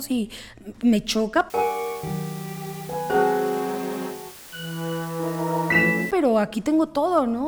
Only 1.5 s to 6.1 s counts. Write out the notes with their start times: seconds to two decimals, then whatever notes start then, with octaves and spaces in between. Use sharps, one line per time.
1.54 G4 A#4 D5 F#5 G#5 C#6 D6
2.03 D#3 F#3 G4
2.89 B4 G#5
3.10 F#3 G#3 C4 F#4 G#4 C5 A5
4.52 E3 F#6
5.19 D#4 E4 A#4
5.70 F3 A3 C#4 B6 E7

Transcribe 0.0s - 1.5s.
si me choca?